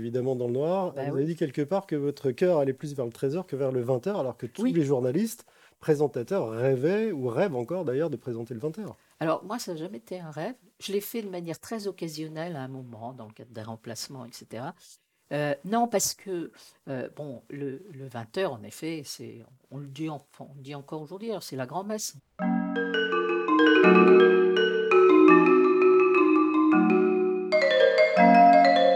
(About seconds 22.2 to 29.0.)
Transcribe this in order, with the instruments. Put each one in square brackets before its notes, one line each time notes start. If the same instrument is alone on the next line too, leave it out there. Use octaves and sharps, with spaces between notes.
[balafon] F#3 A#3 C#4
A#4
A4
F4
F4
D#4
A#4
A4
F#4
F#3 A3 C4 F4
F4
F#4
A#4
A4
F#4
D#4
F3 C4 F4
F#4
F4
F#4
F#4
F4
F4
D#4
F4
D#4
F#3 A3 C4 F4
F#4
D#5
C#5
C5
A#4
D#5
F#3 A#3 C#4 F5
F5
D#5
C#5
C5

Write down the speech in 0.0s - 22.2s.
évidemment dans le noir, Bah vous oui. avez dit quelque part que votre cœur allait plus vers le Trésor que vers le 20h, alors que tous Oui. les journalistes, présentateurs rêvaient, ou rêvent encore d'ailleurs, de présenter le 20h. Alors, moi, ça n'a jamais été un rêve. Je l'ai fait de manière très occasionnelle à un moment, dans le cadre d'un remplacement, etc. Euh, non, parce que, euh, bon, le, le 20h, en effet, c'est, on le dit, on dit encore aujourd'hui, alors c'est la grand-messe.